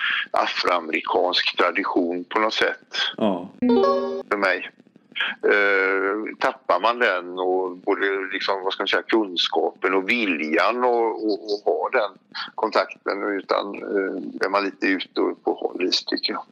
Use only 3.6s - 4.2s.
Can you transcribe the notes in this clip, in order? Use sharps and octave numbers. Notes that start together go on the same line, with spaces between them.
B3
A#4
G4
C#5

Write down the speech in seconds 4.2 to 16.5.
för mig. Eh, tappar man den och både liksom, vad ska man säga, kunskapen och viljan och, och, och ha den kontakten utan eh, är man lite ute på håll is tycker jag.